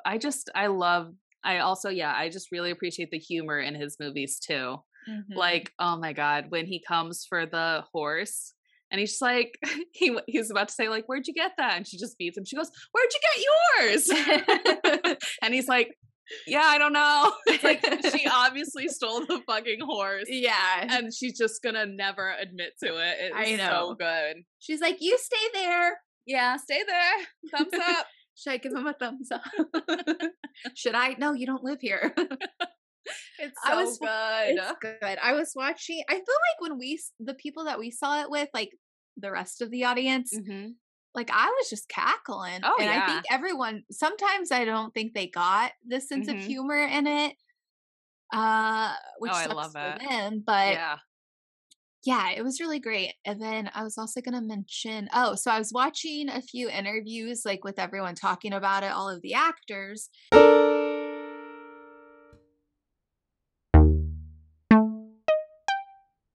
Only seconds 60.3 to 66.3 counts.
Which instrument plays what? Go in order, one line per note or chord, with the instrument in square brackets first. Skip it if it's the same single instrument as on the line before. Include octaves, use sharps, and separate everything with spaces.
[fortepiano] D4 A4 A#4
[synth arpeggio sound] D#2
A3
D#5
G5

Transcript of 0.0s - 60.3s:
I just I love. I also yeah, I just really appreciate the humor in his movies too. Mhm. Like, oh my god, when he comes for the horse and he's just like he he's about to say like, "Where'd you get that?" and she just beats him. She goes, "Where'd you get yours?" and he's like, "Yeah, I don't know." It's like she obviously stole the fucking horse. yeah And she's just gonna never admit to it. It's I know. so good. she's like you stay there Yeah, stay there. Thumbs up. Should I give him a thumbs up? Should I? No, you don't live here. It's I so was- good. it's good. I was watching. I feel like when we, the people that we saw it with, like the rest of the audience, Mhm. like I was just cackling. Oh, and yeah. I think everyone. Sometimes I don't think they got the sense of Mhm. humor in it. Uh, which Oh, I love for it. them, but yeah. Yeah, it was really great. And then I was also going to mention oh, so I was watching a few interviews, like with everyone talking about it, all of the actors,